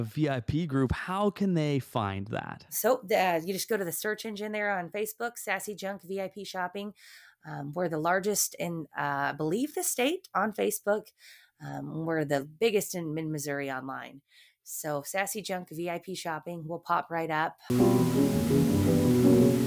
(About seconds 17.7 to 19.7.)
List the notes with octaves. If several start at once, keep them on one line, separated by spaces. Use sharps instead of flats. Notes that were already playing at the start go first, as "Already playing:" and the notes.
Already playing: B2
G3 C4 F4
E3
G#3 C#4
D#2
C#3 E3
G2
E3 G3 B3
B2
F#3 A#3 C#4
C#3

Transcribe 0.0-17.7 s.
VIP group. How can they find that? So uh, you just go to the search engine there on Facebook, Sassy Junk VIP Shopping. Um, we're the largest in, uh, I believe, the state on Facebook. Um, we're the biggest in Mid Missouri online. So Sassy Junk VIP shopping will pop right up.